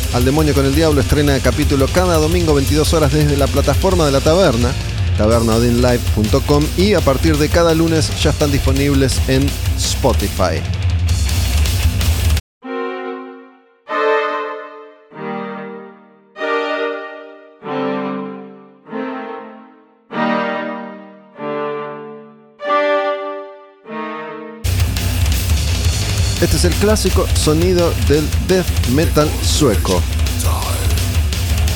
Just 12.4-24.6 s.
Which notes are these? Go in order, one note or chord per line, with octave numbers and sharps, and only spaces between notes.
C4 F#4 A#4
D4 A4 C5 D#5
D#3 G3 A#3
D4 G4 A#4 D#5
D3 G3 C4
D#3 A3 C4
D#3 G3 A#3 D#4
D3 A3 D4 G4
D4 G4 D5
D#3 A3 D#4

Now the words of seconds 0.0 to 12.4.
Al demonio con el diablo estrena capítulo cada domingo 22 horas desde la plataforma de la taberna, tabernaodinlive.com y a partir de cada lunes ya están disponibles en Spotify.